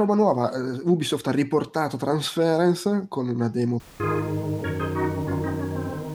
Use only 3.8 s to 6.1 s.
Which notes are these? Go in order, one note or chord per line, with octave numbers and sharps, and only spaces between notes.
G#2 D#3 F4 G#4
F#2 D#3 A#4 C#5
G#4 C5
D#4 F#4
F#2 D#3 C#4 F4
C4 D#4
C#4
C4
D#3